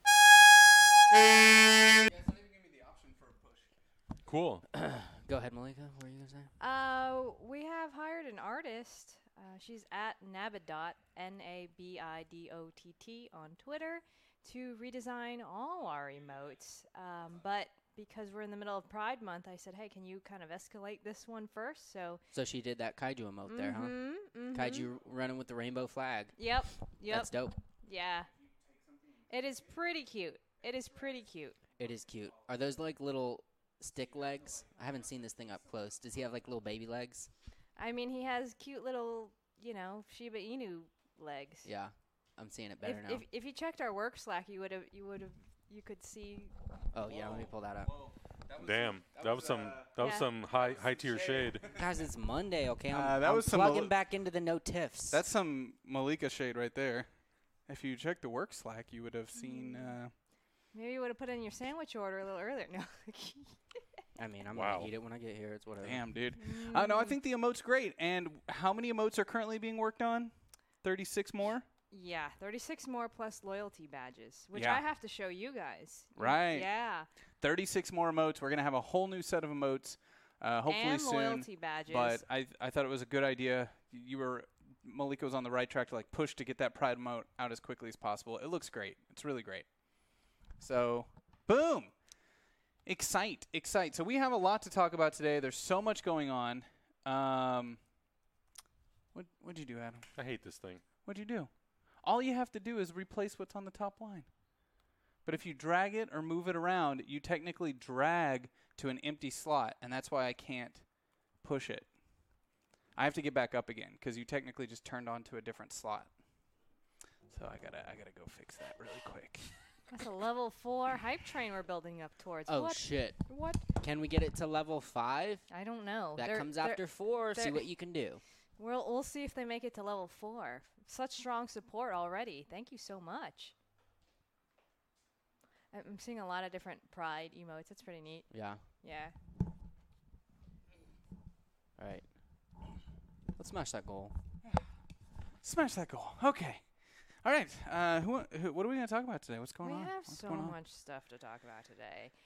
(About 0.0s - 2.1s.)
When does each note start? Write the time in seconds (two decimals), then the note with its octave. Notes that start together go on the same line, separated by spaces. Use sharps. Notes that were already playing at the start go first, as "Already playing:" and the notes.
0.07 G#5
1.14 A3